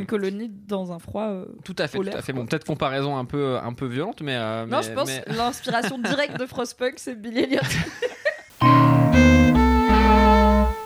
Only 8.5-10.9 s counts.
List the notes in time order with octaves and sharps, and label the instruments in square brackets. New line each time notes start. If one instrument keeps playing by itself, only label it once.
[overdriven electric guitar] D#2 C6 [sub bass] B2 [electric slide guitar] A#3 C#4 D#4
[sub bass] E2 [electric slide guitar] B3 [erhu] C5
[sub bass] C2 [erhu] A4
[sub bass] B1 [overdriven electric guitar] G#3 A5